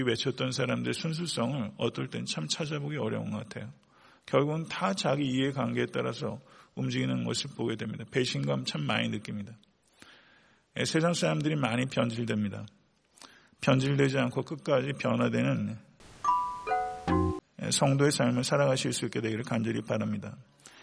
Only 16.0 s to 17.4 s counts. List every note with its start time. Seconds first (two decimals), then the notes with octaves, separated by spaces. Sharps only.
16.24 B5 D6
16.67 A4 C5 F#5
17.08 F2 C#4 D#4 F#4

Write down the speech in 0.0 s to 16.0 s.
외쳤던 사람들 순수성을 어떨 땐참 찾아보기 어려운 것 같아요. 결국은 다 자기 이해관계에 따라서 움직이는 것을 보게 됩니다. 배신감 참 많이 느낍니다. 예, 세상 사람들이 많이 변질됩니다. 변질되지 않고 끝까지 변화되는